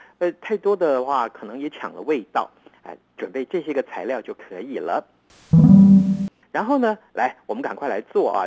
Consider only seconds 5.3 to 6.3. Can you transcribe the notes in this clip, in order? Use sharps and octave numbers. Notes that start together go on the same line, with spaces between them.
E3
A3
B3
G3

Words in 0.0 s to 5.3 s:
呃，太多的话可能也抢了味道。哎，准备这些个材料就可以了。